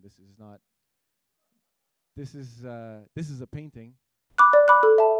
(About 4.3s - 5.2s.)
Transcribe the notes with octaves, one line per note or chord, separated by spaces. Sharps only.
B5 D6 F#6
D5
B5 D6 F#6
A4
E5 A5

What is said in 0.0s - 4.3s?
This is not this is uh, this is a painting,